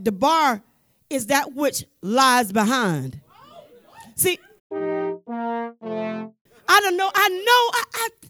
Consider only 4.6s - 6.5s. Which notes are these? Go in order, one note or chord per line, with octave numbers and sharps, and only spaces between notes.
A2 F3 D#4 G4
A#3
C3 F3 A3